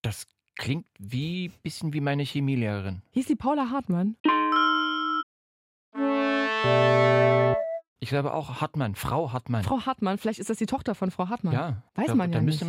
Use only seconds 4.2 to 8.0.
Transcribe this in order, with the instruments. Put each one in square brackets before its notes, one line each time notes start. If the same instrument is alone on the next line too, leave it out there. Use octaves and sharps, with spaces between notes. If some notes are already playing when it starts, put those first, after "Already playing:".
[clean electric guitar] D#4 C6
[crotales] E6 F6
[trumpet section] A3 A4 [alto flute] C#4
[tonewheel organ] B2 G4 [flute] D5 [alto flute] E5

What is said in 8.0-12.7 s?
Ich glaube auch Hartmann, Frau Hartmann. Frau Hartmann, vielleicht ist das die Tochter von Frau Hartmann. ja, Weiß da, man ja müsste nicht.